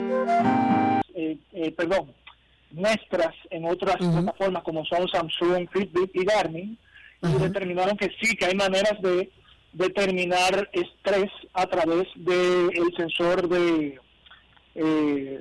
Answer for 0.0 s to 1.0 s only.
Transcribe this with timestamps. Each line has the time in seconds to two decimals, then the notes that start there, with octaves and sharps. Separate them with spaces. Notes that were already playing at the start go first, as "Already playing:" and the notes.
Already playing: G3 A#3
0.09 C5
0.26 F5
0.39 A#2
0.44 G#2 C3 G5
0.70 G#2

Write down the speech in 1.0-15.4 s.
eh, eh, perdón, muestras en otras plataformas como son Samsung, Fitbit y Garmin, y determinaron que sí, que hay maneras de determinar estrés a través del sensor de, eh,